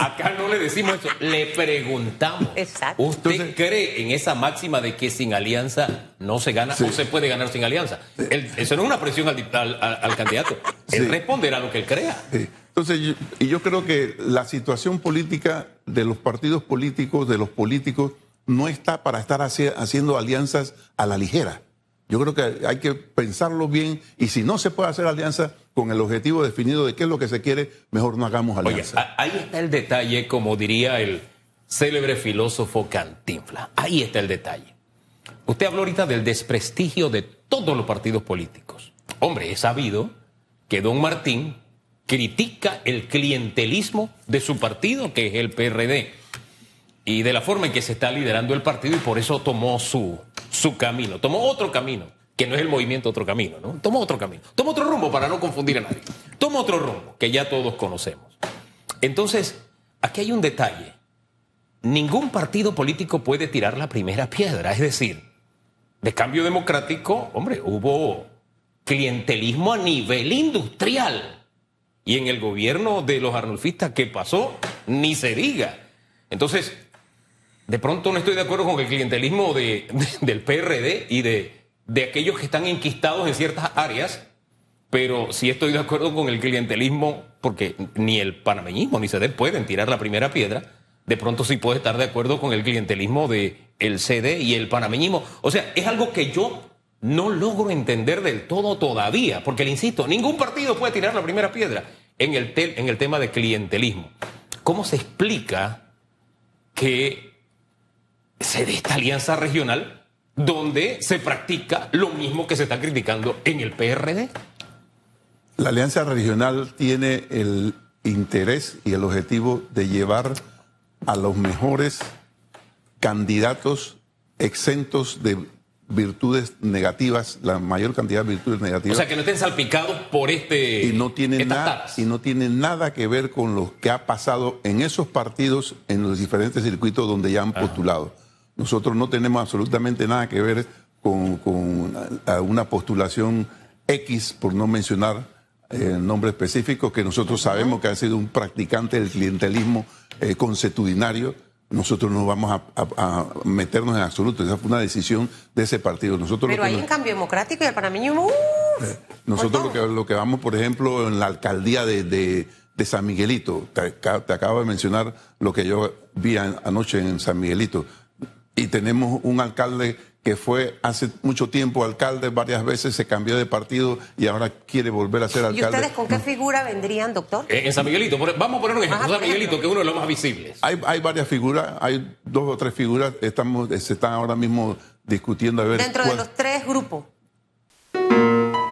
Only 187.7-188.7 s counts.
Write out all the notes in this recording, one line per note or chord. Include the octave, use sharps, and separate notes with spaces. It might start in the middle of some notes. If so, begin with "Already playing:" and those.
F#4
A#2
B5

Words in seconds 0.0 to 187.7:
Acá no le decimos eso, le preguntamos. Exacto. ¿Usted Entonces- cree en esa máxima de que sin alianza no se gana Sí. o se puede ganar sin alianza? Eso no es una presión al, candidato. Él Sí. responderá lo que él crea. Entonces, yo, y yo creo que la situación política de los partidos políticos, de los políticos, no está para estar haci- haciendo alianzas a la ligera. Yo creo que hay que pensarlo bien y si no se puede hacer alianza con el objetivo definido de qué es lo que se quiere, mejor no hagamos alianza. ahí está el detalle, como diría el célebre filósofo Cantinfla. Ahí está el detalle. Usted habló ahorita del desprestigio de todos los partidos políticos. Hombre, es sabido que don Martín critica el clientelismo de su partido, que es el PRD, y de la forma en que se está liderando el partido, y por eso tomó su, su camino, tomó otro camino, que no es el movimiento otro camino, ¿no? Tomó otro camino, tomó otro rumbo para no confundir a nadie, tomó otro rumbo, que ya todos conocemos. Entonces, aquí hay un detalle. Ningún partido político puede tirar la primera piedra, es decir, de cambio democrático, hombre, hubo clientelismo a nivel industrial. Y en el gobierno de los arnulfistas, ¿qué pasó? Ni se diga. Entonces, de pronto no estoy de acuerdo con el clientelismo de, de- del PRD y de, de aquellos que están enquistados en ciertas áreas, pero sí estoy de acuerdo con el clientelismo, porque ni el panameñismo ni CEDEP pueden tirar la primera piedra. De pronto sí puedo estar de acuerdo con el clientelismo de el CD y el panameñismo. O sea, es algo que yo no logro entender del todo todavía, porque le insisto, ningún partido puede tirar la primera piedra en el, en el tema de clientelismo. ¿Cómo se explica que se dé esta alianza regional donde se practica lo mismo que se está criticando en el PRD? La alianza regional tiene el interés y el objetivo de llevar a los mejores candidatos exentos de virtudes negativas, la mayor cantidad de virtudes negativas. O sea, que no estén salpicados por este. Y no tiene, nada, y no tiene nada que ver con lo que ha pasado en esos partidos, en los diferentes circuitos donde ya han postulado. Nosotros no tenemos absolutamente nada que ver con, una postulación X, por no mencionar el eh, nombre específico, que nosotros sabemos que ha sido un practicante del clientelismo eh, consuetudinario nosotros no vamos a, meternos en absoluto. Esa fue una decisión de ese partido. Nosotros Pero hay un cambio democrático y el panameño. Eh, nosotros lo que, lo que vamos, por ejemplo, en la alcaldía de, de, San Miguelito, te, te, acabo de mencionar lo que yo vi anoche en San Miguelito. Tenemos un alcalde que fue hace mucho tiempo alcalde, varias veces se cambió de partido y ahora quiere volver a ser alcalde. ¿Y ustedes con qué figura vendrían, doctor? Eh, en San Miguelito, vamos a poner un ejemplo. San Miguelito, que es uno de los más visibles. Hay, hay varias figuras, hay dos o tres figuras, estamos, se están ahora mismo discutiendo a ver. Dentro de los tres grupos.